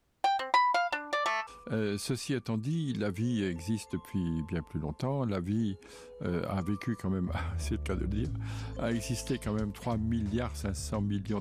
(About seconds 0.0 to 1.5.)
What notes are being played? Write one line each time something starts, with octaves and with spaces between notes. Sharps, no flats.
G5
C4
B5
F5
D4
D5
A3